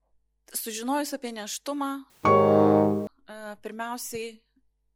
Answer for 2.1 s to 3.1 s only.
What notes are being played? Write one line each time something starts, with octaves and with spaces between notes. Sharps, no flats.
G#2 D#3 G4 C#5 C#6